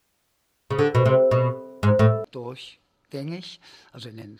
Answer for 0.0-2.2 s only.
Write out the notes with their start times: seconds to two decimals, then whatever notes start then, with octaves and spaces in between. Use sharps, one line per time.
0.71 C#3
0.79 D3
0.95 B2
1.05 C3
1.31 B2
1.83 G#2
1.99 A2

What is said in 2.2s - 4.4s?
durchgängig, also in den